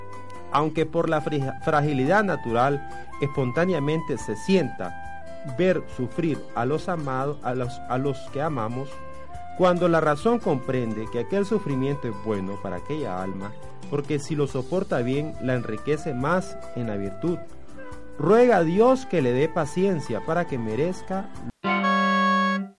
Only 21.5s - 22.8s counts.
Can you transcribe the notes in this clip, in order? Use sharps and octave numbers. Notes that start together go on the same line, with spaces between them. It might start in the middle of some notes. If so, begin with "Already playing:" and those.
G3 F4 F5 F#5
C#5 C#6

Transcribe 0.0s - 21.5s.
aunque por la fragilidad natural espontáneamente se sienta ver sufrir a los amados, a los, a los que amamos, cuando la razón comprende que aquel sufrimiento es bueno para aquella alma, porque si lo soporta bien, la enriquece más en la virtud. Ruega a Dios que le dé paciencia para que merezca